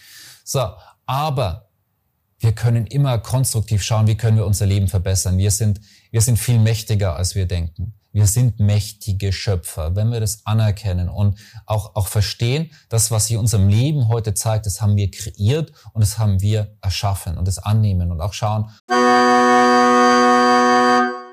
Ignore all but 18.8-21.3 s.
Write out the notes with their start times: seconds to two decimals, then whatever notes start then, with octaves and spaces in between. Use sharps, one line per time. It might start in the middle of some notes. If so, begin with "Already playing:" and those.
18.91 B3 F#4 G6